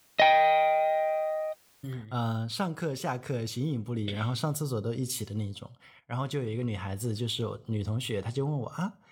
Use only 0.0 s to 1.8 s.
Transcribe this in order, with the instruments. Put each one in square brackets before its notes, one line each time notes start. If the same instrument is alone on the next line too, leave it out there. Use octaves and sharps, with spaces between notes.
[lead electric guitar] D#5 G5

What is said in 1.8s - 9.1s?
呃，上课下课形影不离，然后上厕所都一起的那种。然后就有一个女孩子，就是女同学，她就问我啊，